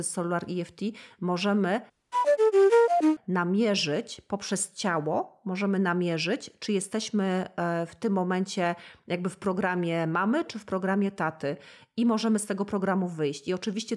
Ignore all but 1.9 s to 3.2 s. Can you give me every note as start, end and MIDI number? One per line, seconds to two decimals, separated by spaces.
2.13 2.25 83
2.26 2.34 74
2.38 2.48 69
2.53 2.70 67
2.71 2.89 70
2.89 2.99 77
3.02 3.09 63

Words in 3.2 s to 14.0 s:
namierzyć poprzez ciało, możemy namierzyć, czy jesteśmy e, w tym momencie jakby w programie mamy, czy w programie taty i możemy z tego programu wyjść. I oczywiście